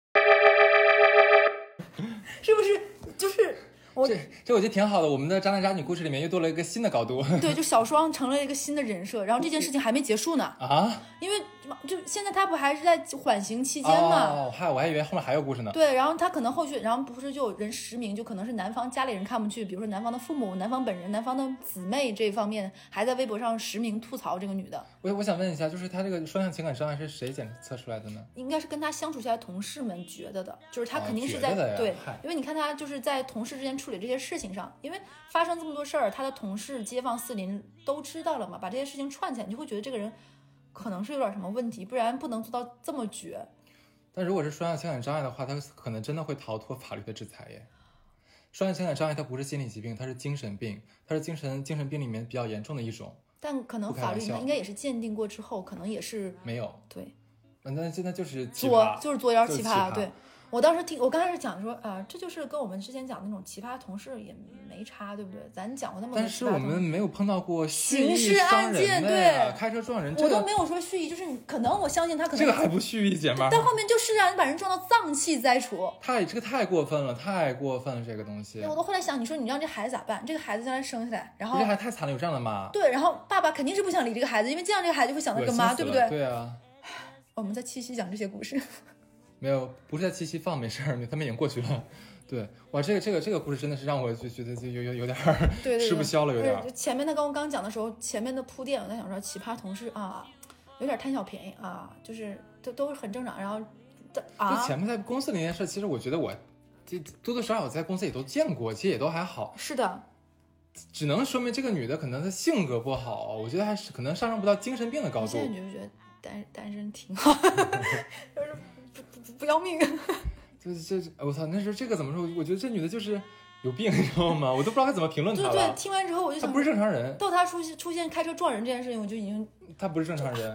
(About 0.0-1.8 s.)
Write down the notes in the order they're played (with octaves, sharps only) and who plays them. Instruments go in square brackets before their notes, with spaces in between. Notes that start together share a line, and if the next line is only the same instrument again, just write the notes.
[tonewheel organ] G#4 D5 E5 G5